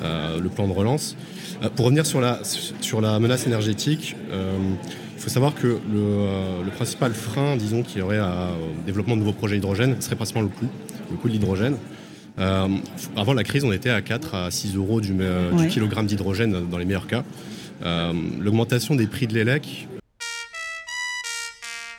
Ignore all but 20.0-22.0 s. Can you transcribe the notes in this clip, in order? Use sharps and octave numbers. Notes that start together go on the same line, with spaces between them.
A#4
E5
B5
A#4
A#3